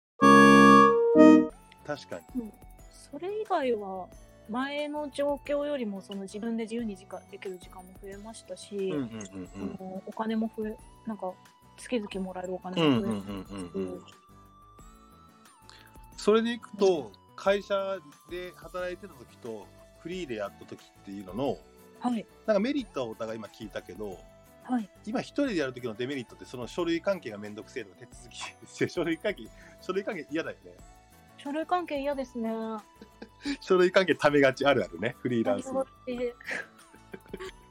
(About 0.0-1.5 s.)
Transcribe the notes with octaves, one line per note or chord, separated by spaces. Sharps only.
C#2 A#4 C#5 D6
E1 D#4 D#5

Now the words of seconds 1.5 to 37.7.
確かに。それ以外は、前の状況よりもその自分で自由に時間できる時間も増えましたし、お金も増え、なんか月々もらえるお金うんも増えうんうんうんうんし、それでいくと会社で働いてた時とフリーでやった時っていうののはい、なんかメリットはお互い今聞いたけどはい。今一人でやる時のデメリットってその書類関係がめんどくせえとか手続き書類関係書類関係嫌だよね書類関係嫌ですね。書類関係ためがちあるあるねフリーランスそう